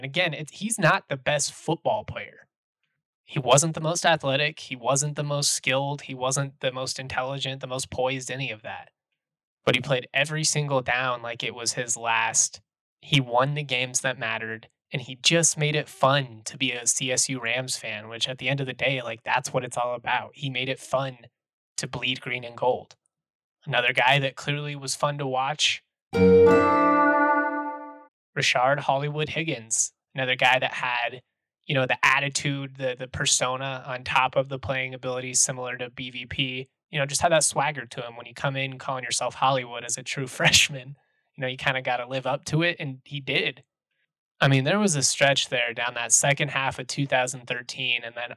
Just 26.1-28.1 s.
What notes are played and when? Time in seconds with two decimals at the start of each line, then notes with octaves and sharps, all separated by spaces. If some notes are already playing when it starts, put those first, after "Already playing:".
26.13 F#2 A#4 G5
26.46 D4 E4 C5 E5